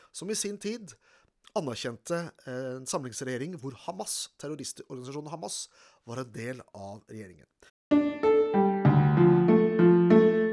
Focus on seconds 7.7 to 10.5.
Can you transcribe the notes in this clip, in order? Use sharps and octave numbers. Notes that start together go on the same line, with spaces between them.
D4
A4
G3
D2
F3
A3
F3
A3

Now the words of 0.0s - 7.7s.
som i sin tid anerkjente eh, en samlingsregjering hvor Hamas, terroristorganisasjonen Hamas, var en del av regjeringen.